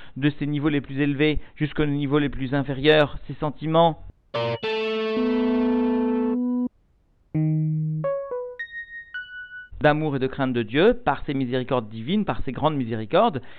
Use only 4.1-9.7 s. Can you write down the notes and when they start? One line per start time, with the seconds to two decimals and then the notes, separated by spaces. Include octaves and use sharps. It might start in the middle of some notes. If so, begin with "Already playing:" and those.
4.35 A#4 D5
4.64 A3
5.17 B3
7.35 D#3
8.04 C#5
8.31 B4
8.59 A#6
9.14 F#6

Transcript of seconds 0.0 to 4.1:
de ces niveaux les plus élevés jusqu'aux niveaux les plus inférieurs ces sentiments?